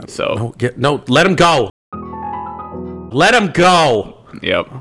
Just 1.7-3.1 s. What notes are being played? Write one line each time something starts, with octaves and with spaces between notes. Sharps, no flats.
E2 B2 G#3 B3 D#6
C#6
A5
G#5
B5
E6
D#6
E2 B2 F#3